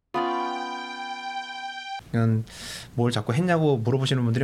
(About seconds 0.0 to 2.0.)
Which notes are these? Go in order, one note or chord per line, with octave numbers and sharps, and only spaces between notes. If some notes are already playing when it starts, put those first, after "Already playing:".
B3 C#4 F4 D5 G5 B5 D#6